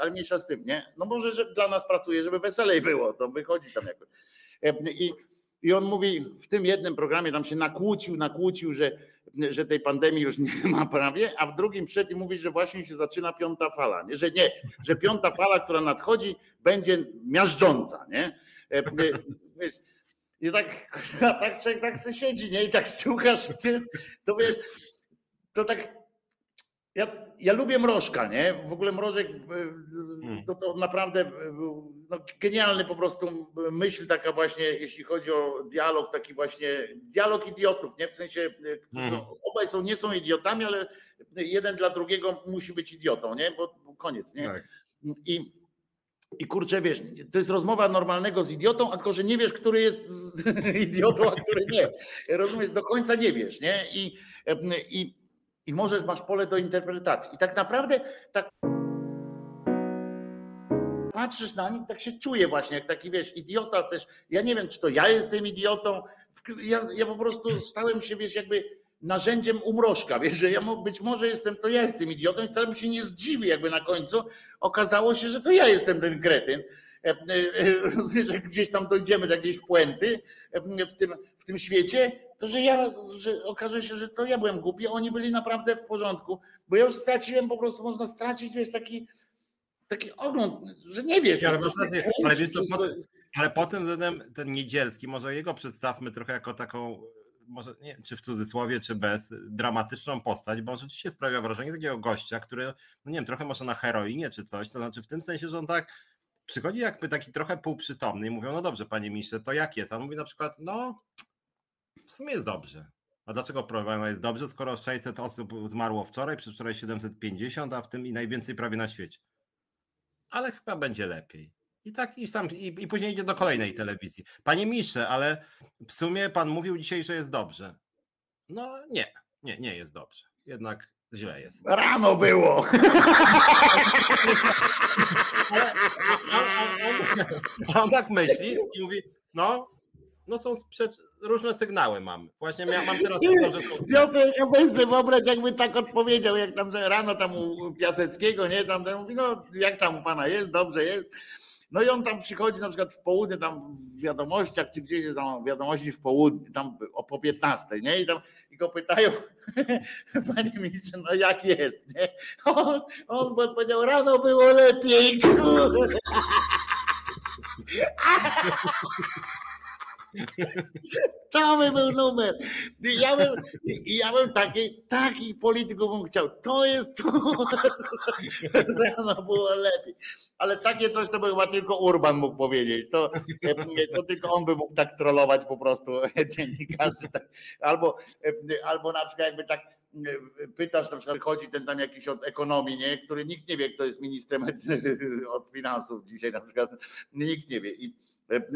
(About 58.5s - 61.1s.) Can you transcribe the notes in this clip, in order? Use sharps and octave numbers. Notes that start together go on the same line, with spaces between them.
C#3 E3 A#3 C#4
F#3 B3 D#4
E2 C#3 G#3 D#4